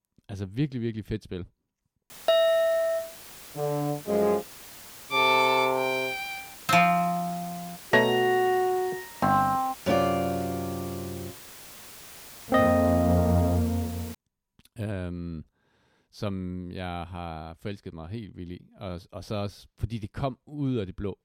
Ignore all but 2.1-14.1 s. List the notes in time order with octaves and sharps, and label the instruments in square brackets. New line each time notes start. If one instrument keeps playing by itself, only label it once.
[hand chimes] E5
[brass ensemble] D3
F#2 A2 F3 G#3
[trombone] C3 [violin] A4 D6
[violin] G5
[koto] F3 C4
[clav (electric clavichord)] B2 A3 C#5 [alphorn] F#4 [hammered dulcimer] A#5
[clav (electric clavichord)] G1 [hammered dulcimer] C4
[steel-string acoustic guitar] F#2 C3 F4 D5
[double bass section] F2 A#3 [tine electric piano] C4 D#5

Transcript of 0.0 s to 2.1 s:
altså virkelig, virkelig fedt spil.